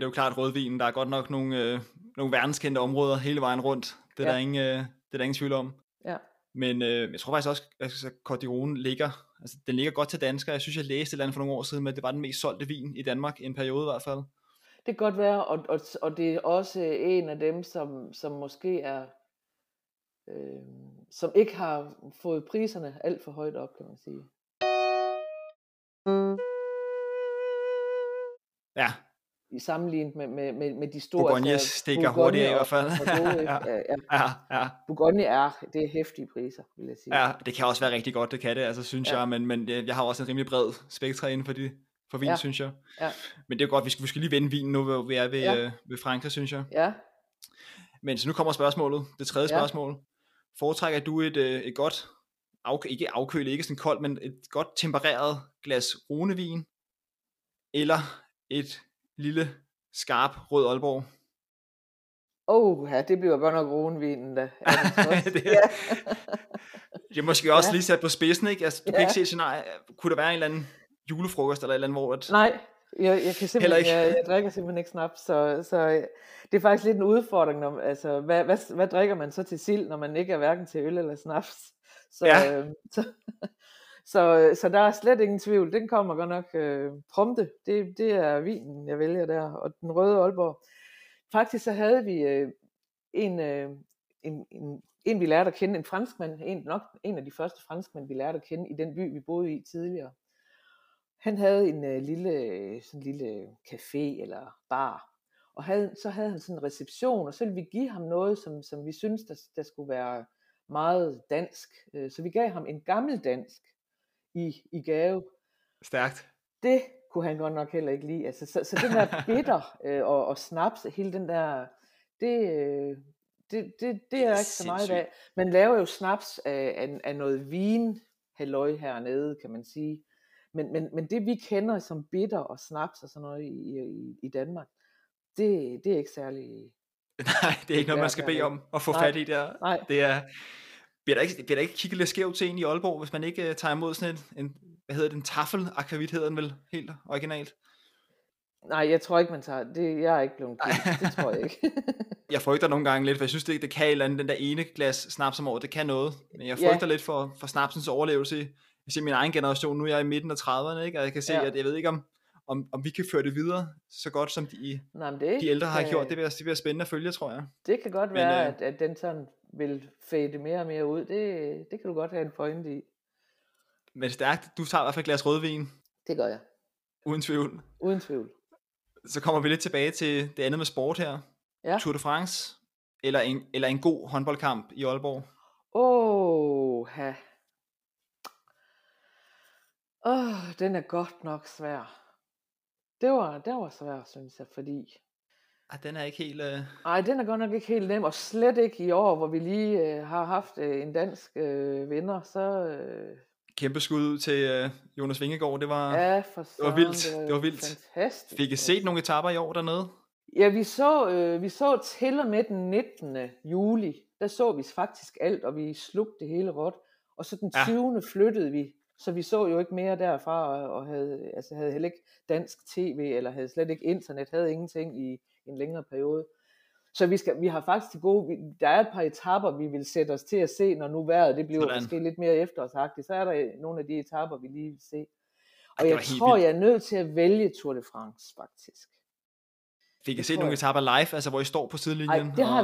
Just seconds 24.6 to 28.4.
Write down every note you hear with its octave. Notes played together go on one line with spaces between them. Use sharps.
F#4 D#5
G3
B4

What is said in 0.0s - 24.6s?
Det er jo klart rødvinen. Der er godt nok nogle, øh, nogle verdenskendte områder hele vejen rundt. Det er, Ja. der, ingen, øh, det er der ingen tvivl om. Ja. Men øh, jeg tror faktisk også, at Côte d'Iron ligger, altså den ligger godt til danskere. Jeg synes, jeg læste et eller andet for nogle år siden, at det var den mest solgte vin i Danmark, i en periode i hvert fald. Det kan godt være, og, og, og det er også en af dem, som, som måske er, øh, som ikke har fået priserne alt for højt op, kan man sige.